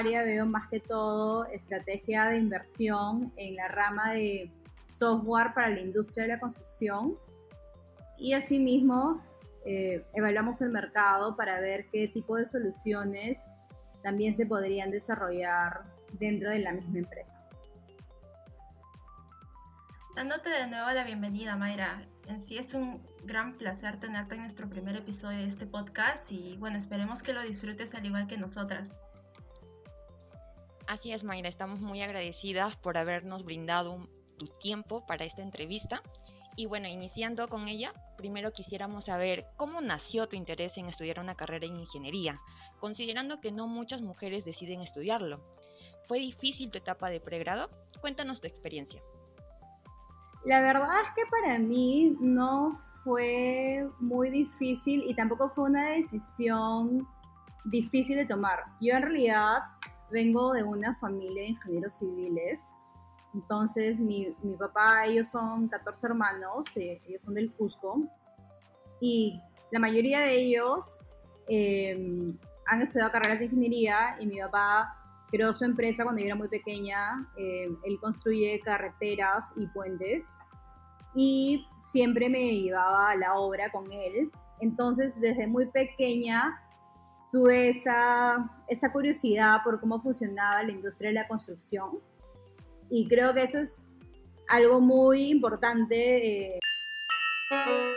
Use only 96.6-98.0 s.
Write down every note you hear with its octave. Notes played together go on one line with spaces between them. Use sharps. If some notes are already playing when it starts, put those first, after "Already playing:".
A6 F7
E6 A#6 E7
C#4
B3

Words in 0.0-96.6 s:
área veo más que todo estrategia de inversión en la rama de software para la industria de la construcción y asimismo eh, evaluamos el mercado para ver qué tipo de soluciones también se podrían desarrollar dentro de la misma empresa. Dándote de nuevo la bienvenida, Mayra. En sí es un gran placer tenerte en nuestro primer episodio de este podcast y bueno, esperemos que lo disfrutes al igual que nosotras. Así es, Mayra, estamos muy agradecidas por habernos brindado tu tiempo para esta entrevista y bueno, iniciando con ella, primero quisiéramos saber cómo nació tu interés en estudiar una carrera en ingeniería, considerando que no muchas mujeres deciden estudiarlo. ¿Fue difícil tu etapa de pregrado? Cuéntanos tu experiencia. La verdad es que para mí no fue muy difícil y tampoco fue una decisión difícil de tomar. Yo en realidad vengo de una familia de ingenieros civiles entonces, mi, mi papá, ellos son 14 hermanos, eh, ellos son del Cusco, y la mayoría de ellos em, han estudiado carreras de ingeniería y mi papá creó su empresa cuando yo era muy pequeña. Em, él construye carreteras y puentes y siempre me llevaba a la obra con él. Entonces, desde muy pequeña tuve esa, esa curiosidad por cómo funcionaba la industria de la construcción y creo que eso es algo muy importante